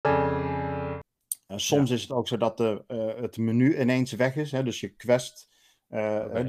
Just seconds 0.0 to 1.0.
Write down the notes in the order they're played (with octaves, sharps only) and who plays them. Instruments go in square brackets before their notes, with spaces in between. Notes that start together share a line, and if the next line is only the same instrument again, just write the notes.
[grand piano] F2 C#3 [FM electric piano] A4 D5 G#5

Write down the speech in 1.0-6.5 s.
Soms is het ook zo dat de, het menu ineens weg is. Hè, dus je quest, eh, Oké.